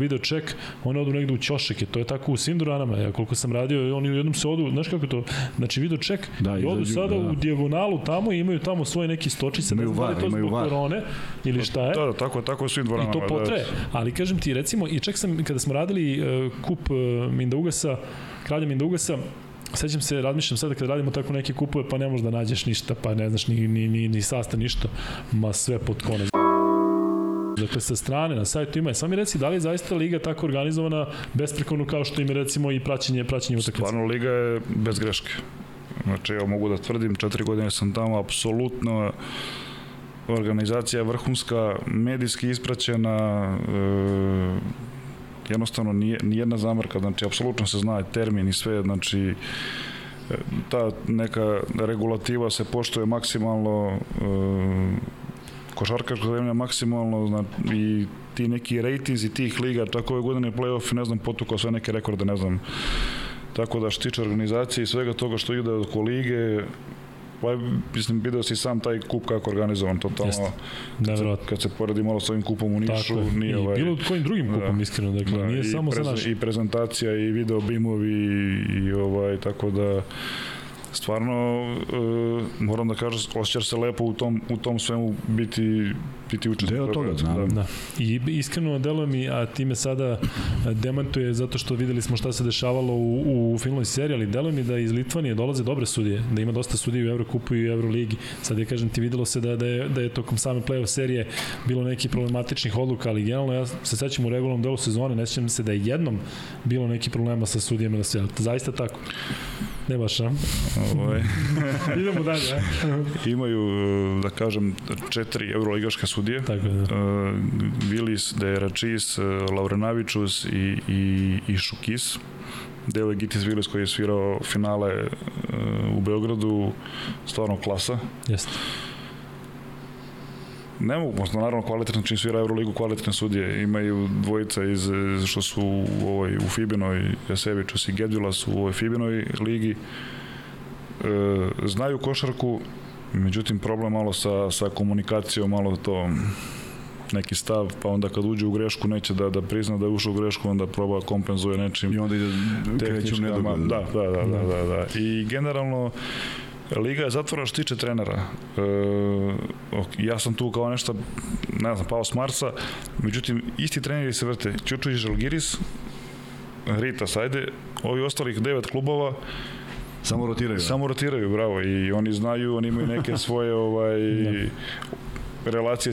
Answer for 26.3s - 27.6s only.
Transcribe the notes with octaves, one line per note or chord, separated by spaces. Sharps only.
G2 E4 D#5 C#6